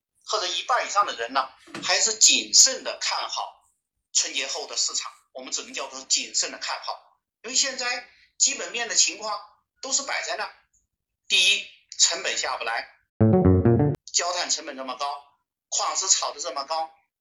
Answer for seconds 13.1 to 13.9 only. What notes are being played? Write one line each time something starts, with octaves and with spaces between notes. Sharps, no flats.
A2
F#3
F#2
A#2
D3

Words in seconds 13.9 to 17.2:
焦炭成本这么高，矿石炒的这么高，